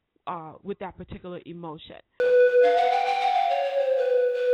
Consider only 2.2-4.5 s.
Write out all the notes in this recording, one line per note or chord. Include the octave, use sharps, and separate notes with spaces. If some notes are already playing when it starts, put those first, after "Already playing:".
Already playing: B4
F5
F#5
G5
G5
F#5
F5
C#5
C#5
C5
B4
B4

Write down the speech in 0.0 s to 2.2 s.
uh, with that particular emotion.